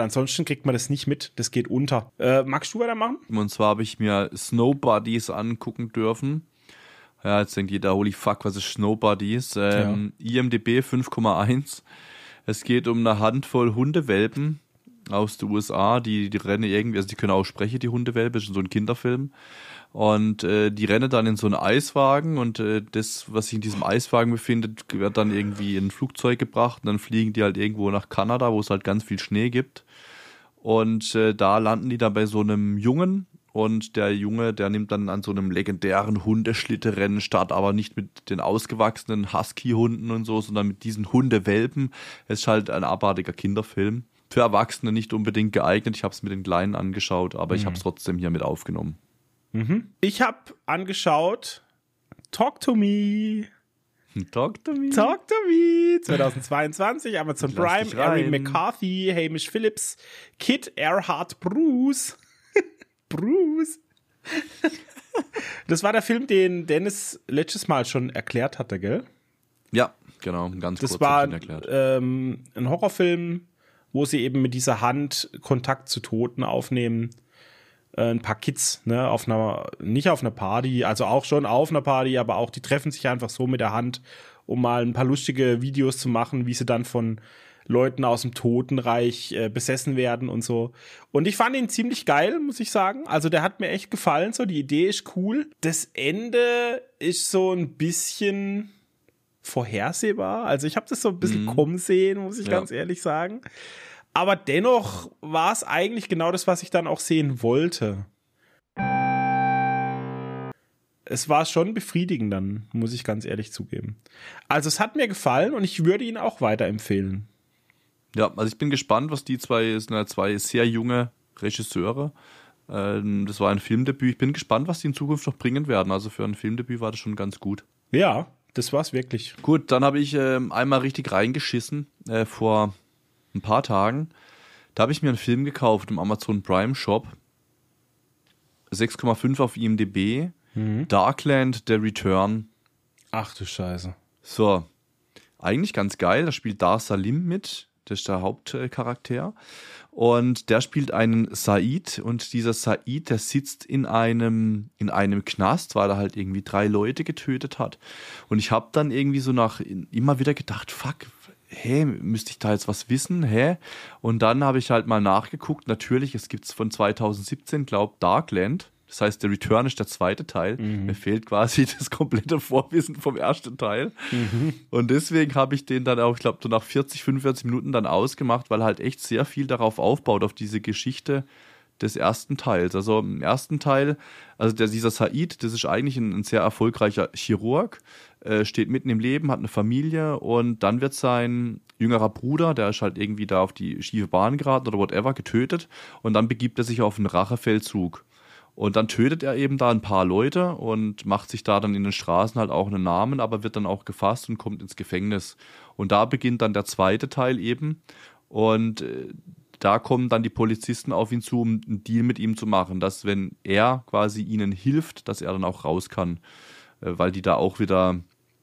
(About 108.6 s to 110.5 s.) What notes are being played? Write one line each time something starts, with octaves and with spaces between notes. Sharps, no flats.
C3 G3 G5